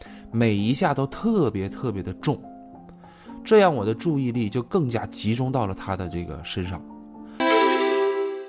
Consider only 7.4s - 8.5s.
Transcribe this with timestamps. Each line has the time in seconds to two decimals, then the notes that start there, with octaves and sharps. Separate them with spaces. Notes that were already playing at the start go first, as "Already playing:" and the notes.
Already playing: C4 E4
7.50 A4
7.59 G4
7.69 F#4
7.78 G4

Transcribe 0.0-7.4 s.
每一下都特别特别的重，这样我的注意力就更加集中到了他的这个身上。